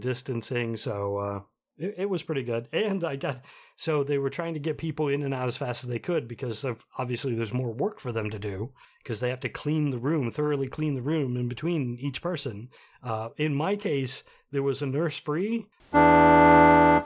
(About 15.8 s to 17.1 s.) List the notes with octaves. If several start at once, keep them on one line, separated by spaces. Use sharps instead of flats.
E2 D4